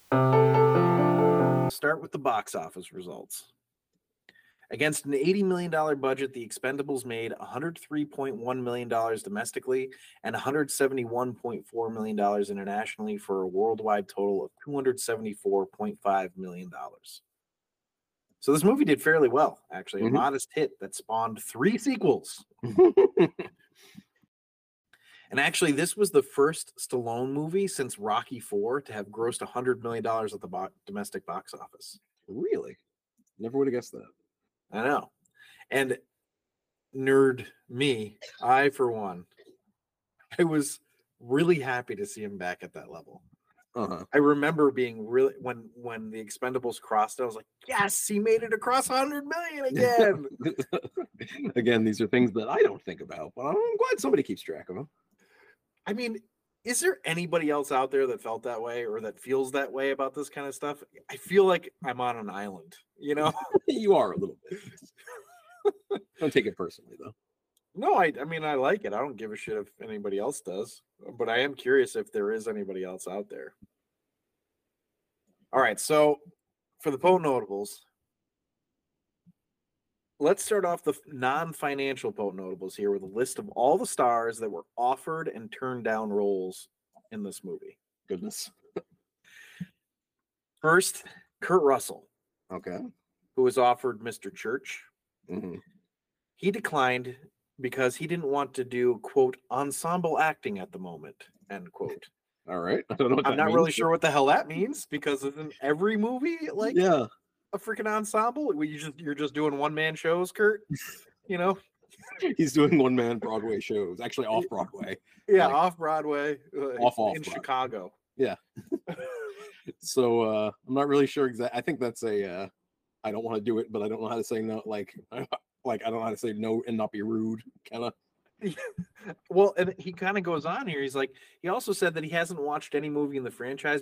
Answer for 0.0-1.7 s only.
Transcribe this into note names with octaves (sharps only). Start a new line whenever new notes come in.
C3
A4
A4
F3
D4
A4
C3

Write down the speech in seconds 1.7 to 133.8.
start with the box office results. Against an $80 million budget, The Expendables made $103.1 million domestically and $171.4 million internationally for a worldwide total of $274.5 million. So this movie did fairly well, actually, a Mhm. modest hit that spawned three sequels. And actually, this was the first Stallone movie since Rocky Four to have grossed $100 million at the bo- domestic box office. really? Never would have guessed that. I know. And nerd me, I for one, I was really happy to see him back at that level. Uh-huh. I remember being really when when the Expendables crossed, I was like, "Yes, he made it across 100 million again." Again, these are things that I don't think about, but I'm glad somebody keeps track of them. I mean, is there anybody else out there that felt that way or that feels that way about this kind of stuff? I feel like I'm on an island, you know? you are a little bit. don't take it personally, though. no, I I mean I like it. I don't give a shit if anybody else does, but I am curious if there is anybody else out there. All right, so for the potent notables, let's start off the non-financial potent notables here with a list of all the stars that were offered and turned down roles in this movie. Goodness. First, Kurt Russell, Okay. who was offered Mr. Church. Mhm. He declined because he didn't want to do quote ensemble acting at the moment end quote. All right. I don't know. What I'm not means, really sure what the hell that means because isn't every movie like yeah. A freaking ensemble? You just you're just doing one man shows, Kurt. You know, He's doing one man Broadway shows, actually off Broadway. yeah, Like- off Broadway, uh, Off- off in Broadway. Chicago. Yeah. so uh I'm not really sure exactly. I think that's a uh I don't want to do it, but I don't know how to say no. Like, like I don't know how to say no and not be rude. Kind of. Well, and he kind of goes on here. He's like, he also said that he hasn't watched any movie in the franchise